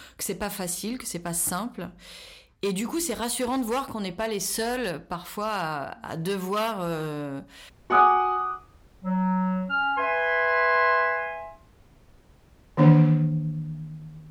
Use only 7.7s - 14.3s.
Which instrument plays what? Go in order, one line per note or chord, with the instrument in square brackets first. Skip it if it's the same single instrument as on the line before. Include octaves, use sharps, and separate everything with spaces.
[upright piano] F#4 F#5 G#5 D6 D#6 F#6
[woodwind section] F#3
C#4 F6
B4 E5 G#5 C6
[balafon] D#3 E3 A#3 D4